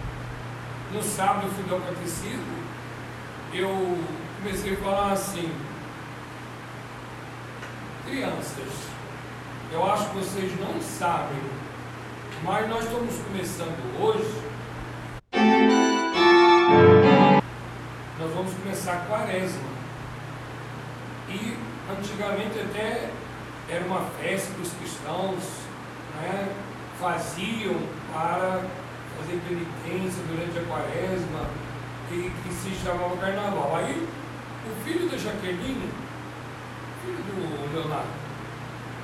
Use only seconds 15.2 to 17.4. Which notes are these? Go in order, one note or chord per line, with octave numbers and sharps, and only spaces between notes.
A3 C4 F#4 G4 A4 G5
E4 F#6
F4 F#4 A5 C#6 D6 E6
G2 B2 D3 F3
D3 F#3 G3 B3 C#4 G#4